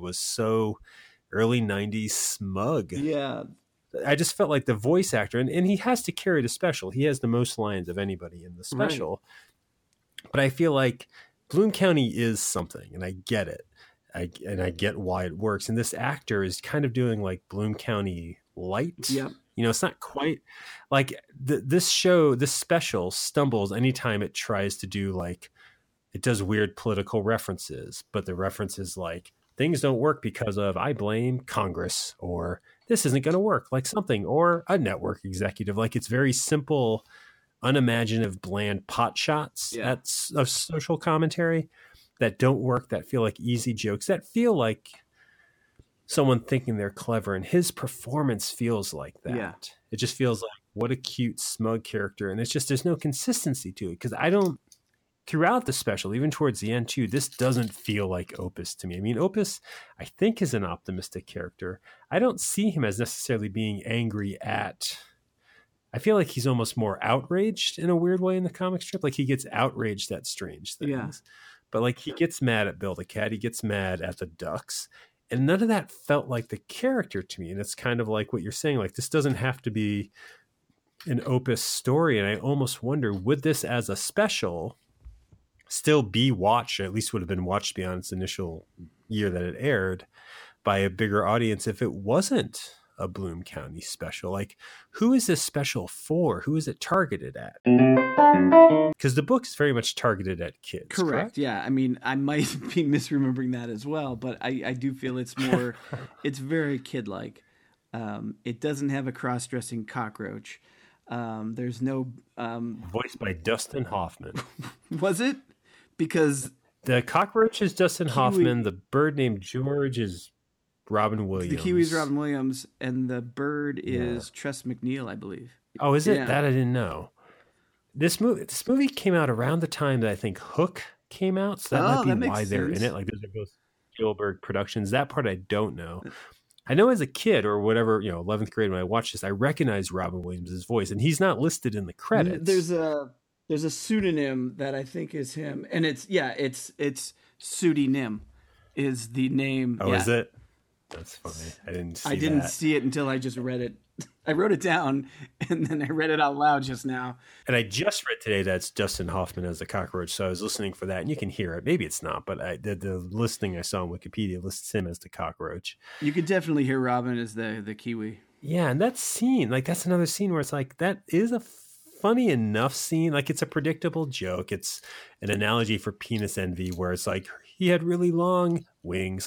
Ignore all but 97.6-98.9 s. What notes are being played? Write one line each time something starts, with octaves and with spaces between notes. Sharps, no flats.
B2
C3
C5
D4
F#2
E4
D#3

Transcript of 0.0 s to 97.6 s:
was so early '90s smug. yeah I just felt like the voice actor, and, and he has to carry the special. He has the most lines of anybody in the Right. But I feel like Bloom County is something, and I get it. I, and I get why it works. And this actor is kind of doing like Bloom County light. Yep. You know, it's not quite like th- this show, this special stumbles anytime it tries to do like, it does weird political references, but the reference is like things don't work because of I blame Congress or this isn't going to work, like something, or a network executive. Like it's very simple, unimaginative, bland pot shots Yeah. at of social commentary that don't work, that feel like easy jokes, that feel like someone thinking they're clever. And his performance feels like that. Yeah. It just feels like what a cute, smug character. And it's just, there's no consistency to it because I don't, throughout the special, even towards the end too, this doesn't feel like Opus to me. I mean, Opus, I think, is an optimistic character. I don't see him as necessarily being angry at. I feel like he's almost more outraged in a weird way in the comic strip. Like he gets outraged at strange things. Yeah. But like he gets mad at Bill the Cat, he gets mad at the ducks. And none of that felt like the character to me. And it's kind of like what you're saying, like this doesn't have to be an opus story. And I almost wonder, would this as a special still be watched, at least would have been watched beyond its initial year that it aired by a bigger audience if it wasn't a Bloom County special? Like, who is this special for? Who is it targeted at?